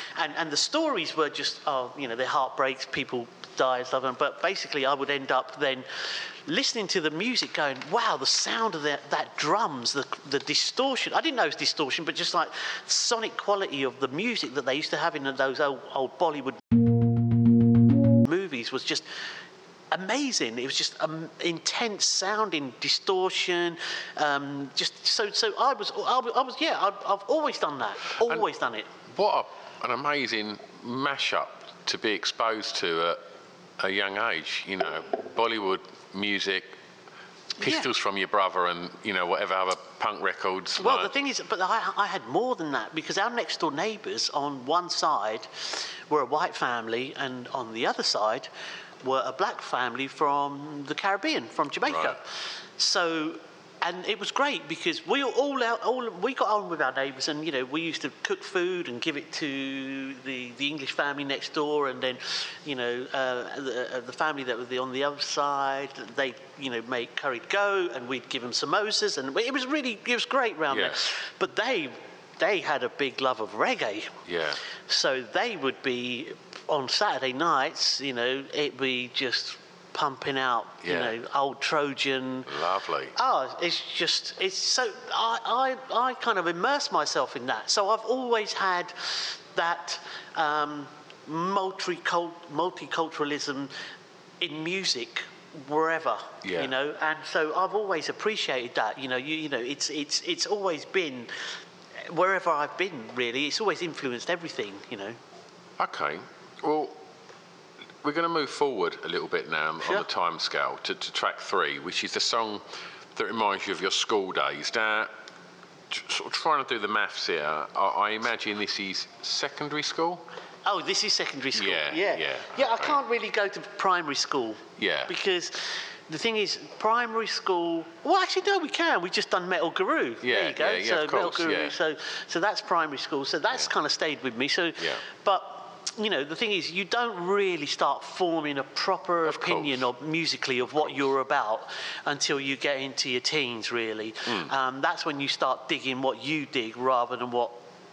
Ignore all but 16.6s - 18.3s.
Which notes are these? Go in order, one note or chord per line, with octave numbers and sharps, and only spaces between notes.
A#2 A#3
A#2
A#2
A#2
A#2
A#3
A#2
A#2
A#2 C#4
A#2